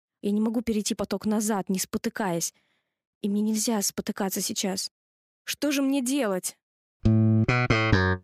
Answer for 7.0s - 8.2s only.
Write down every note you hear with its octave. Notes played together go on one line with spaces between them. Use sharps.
A2
B2
A2
F#2